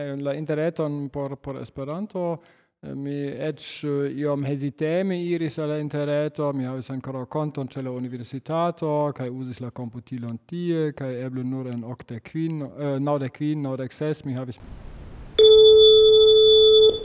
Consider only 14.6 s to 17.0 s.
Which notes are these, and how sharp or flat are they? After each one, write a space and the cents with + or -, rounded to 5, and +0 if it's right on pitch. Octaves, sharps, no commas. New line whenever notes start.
A4 -25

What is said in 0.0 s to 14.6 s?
eh, la interneton por por Esperanto. Eh, mi ec iom heziteme iris al interneto interreto mi havis ancora konton ce la universitato kaj usis la computilon tie kai eble nur en octe quin, eh, naude quin, naude ses mi havis